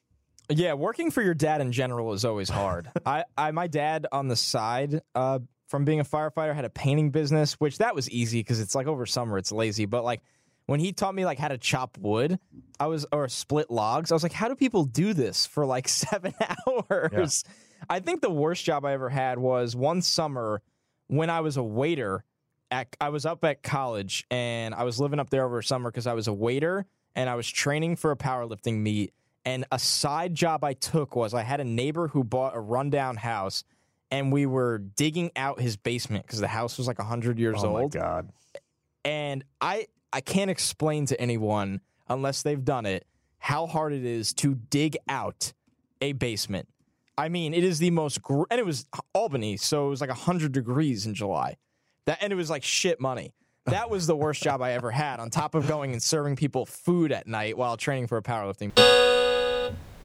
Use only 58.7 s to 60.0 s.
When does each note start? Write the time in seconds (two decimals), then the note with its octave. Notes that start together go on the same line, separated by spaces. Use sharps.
58.77 B3 C#4 G#4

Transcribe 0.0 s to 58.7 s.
Yeah, working for your dad in general is always hard. I, I, my dad on the side, uh, from being a firefighter, had a painting business, which that was easy because it's like over summer, it's lazy. But like when he taught me like how to chop wood, I was or split logs. I was like, how do people do this for like seven hours? Yeah. I think the worst job I ever had was one summer when I was a waiter. At, I was up at college and I was living up there over summer because I was a waiter and I was training for a powerlifting meet. And a side job I took was I had a neighbor who bought a rundown house and we were digging out his basement because the house was like 100 years oh old. Oh my God. And I I can't explain to anyone unless they've done it how hard it is to dig out a basement. I mean, it is the most, gr- and it was Albany, so it was like 100 degrees in July. That and it was like shit money. That was the worst job I ever had. On top of going and serving people food at night while training for a powerlifting